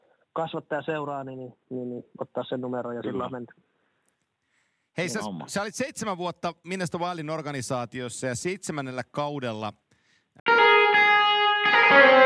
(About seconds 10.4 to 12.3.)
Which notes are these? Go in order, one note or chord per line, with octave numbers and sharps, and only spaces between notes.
A#4
G#4
G#4
G#4
A#4
G#4
C#4
C4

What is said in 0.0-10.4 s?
kasvattaja seuraa, niin, niin, niin, niin ottaa sen numero ja sillä on menty. Hei, sä, sä olit seitsemän vuotta Minnesota Wildin organisaatiossa ja seitsemännellä kaudella